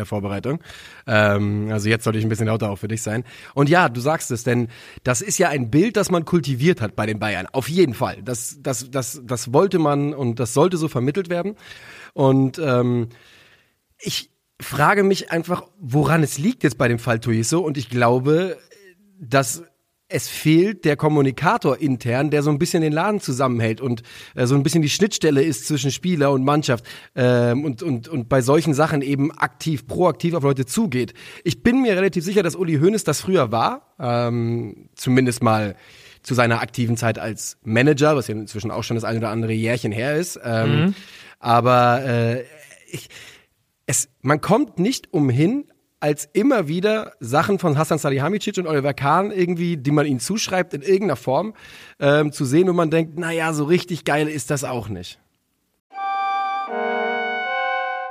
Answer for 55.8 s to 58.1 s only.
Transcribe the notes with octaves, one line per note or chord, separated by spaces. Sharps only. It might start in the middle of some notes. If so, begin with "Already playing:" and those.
G5 D6
G#3 A#3 F#5
C5 G5